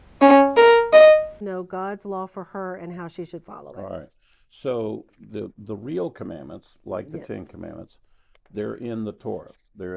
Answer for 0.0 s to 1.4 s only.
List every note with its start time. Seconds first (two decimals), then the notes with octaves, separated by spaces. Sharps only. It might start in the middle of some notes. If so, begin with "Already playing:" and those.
0.21 C#4
0.57 A#4
0.93 D#5